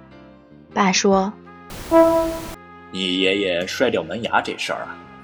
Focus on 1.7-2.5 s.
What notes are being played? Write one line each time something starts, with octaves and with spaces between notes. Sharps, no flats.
E4